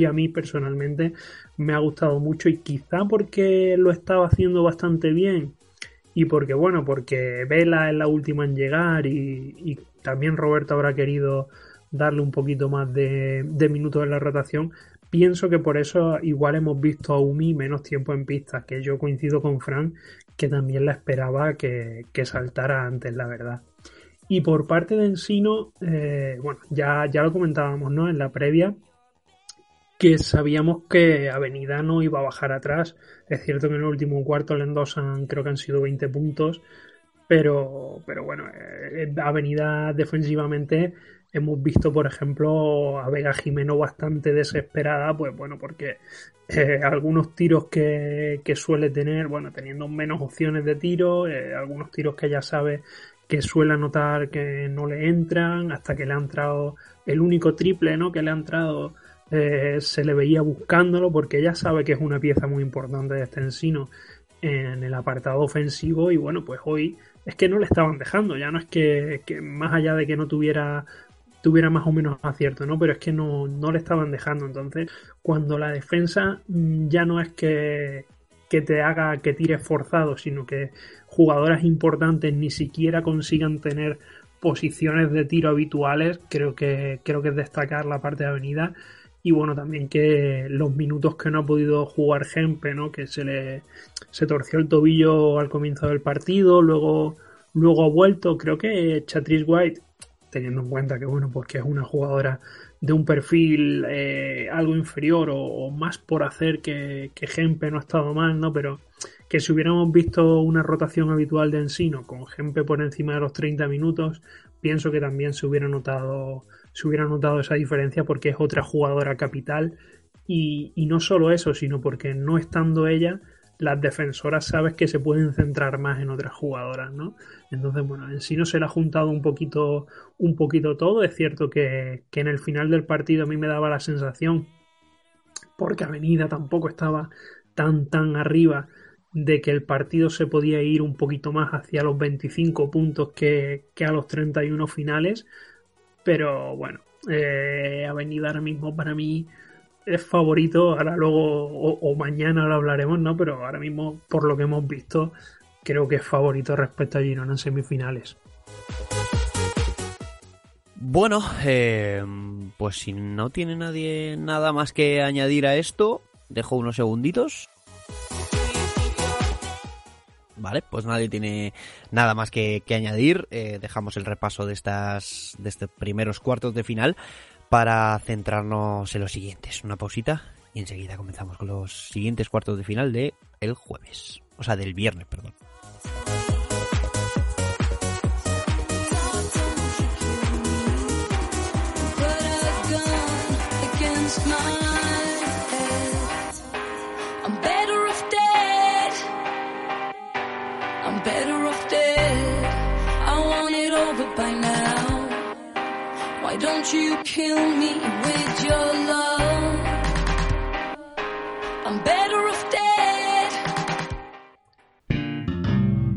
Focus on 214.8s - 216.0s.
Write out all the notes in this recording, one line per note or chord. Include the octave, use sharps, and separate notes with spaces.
A#2 D3
F2
C2 A2 G3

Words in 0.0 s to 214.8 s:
a mí personalmente me ha gustado mucho y quizá porque lo estaba haciendo bastante bien y porque bueno, porque Vela es la última en llegar y, también Roberto habrá querido darle un poquito más de, minutos en la rotación, pienso que por eso igual hemos visto a Umi menos tiempo en pista, que yo coincido con Fran, que también la esperaba que saltara antes, la verdad. Y por parte de Ensino, eh, bueno, ya, ya lo comentábamos, ¿no? En la previa, que sabíamos que Avenida no iba a bajar atrás. Es cierto que en el último cuarto le endosan, creo que han sido 20 puntos, pero, pero bueno, eh, Avenida defensivamente hemos visto, por ejemplo, a Vega Jimeno bastante desesperada, pues bueno, porque eh, algunos tiros que, que, suele tener, bueno, teniendo menos opciones de tiro, algunos tiros que ya sabe que suele notar que no le entran, hasta que le ha entrado el único triple, ¿no? Que le ha entrado, eh, se le veía buscándolo, porque ella sabe que es una pieza muy importante de este ensino en el apartado ofensivo, y bueno, pues hoy es que no le estaban dejando, ya no es que, que más allá de que no tuviera tuviera más o menos acierto, ¿no? Pero es que no, no le estaban dejando. Entonces, cuando la defensa ya no es que, que te haga que tires forzado, sino que jugadoras importantes ni siquiera consigan tener posiciones de tiro habituales, creo que, creo que es destacar la parte de avenida. Y bueno, también que los minutos que no ha podido jugar Gempe, ¿no? Que se le se torció el tobillo al comienzo del partido, luego, luego ha vuelto. Creo que Chatrice White teniendo en cuenta que, bueno, porque es una jugadora de un perfil eh, algo inferior o, más por hacer que, que Gempe no ha estado mal, ¿no? Pero que si hubiéramos visto una rotación habitual de Ensino con Gempe por encima de los 30 minutos, pienso que también se hubiera notado, se hubiera notado esa diferencia porque es otra jugadora capital y, y no solo eso, sino porque no estando ella, las defensoras sabes que se pueden centrar más en otras jugadoras, ¿no? Entonces, bueno, en sí no se le ha juntado un poquito, un poquito todo. Es cierto que, que en el final del partido a mí me daba la sensación, porque Avenida tampoco estaba tan, tan arriba, de que el partido se podía ir un poquito más hacia los 25 puntos que, que a los 31 finales. Pero bueno, eh, Avenida ahora mismo para mí es favorito, ahora luego o, mañana lo hablaremos, ¿no? Pero ahora mismo, por lo que hemos visto, creo que es favorito respecto a Girona en semifinales. Bueno, eh, pues si no tiene nadie nada más que añadir a esto, dejo unos segunditos. Vale, pues nadie tiene nada más que, que añadir. Eh, dejamos el repaso de estas de estos primeros cuartos de final para centrarnos en los siguientes. Una pausita y enseguida comenzamos con los siguientes cuartos de final de el jueves. O sea, del viernes, perdón.